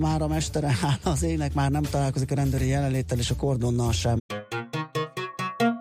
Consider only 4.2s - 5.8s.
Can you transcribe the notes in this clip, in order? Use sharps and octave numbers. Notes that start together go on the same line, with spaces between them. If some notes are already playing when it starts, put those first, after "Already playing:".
G#2
A#2
D#3
D#3
F#3
F#3
A#3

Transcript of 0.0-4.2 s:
már a mesteren áll az ének, már nem találkozik a rendőri jelenléttel, és a kordonnal sem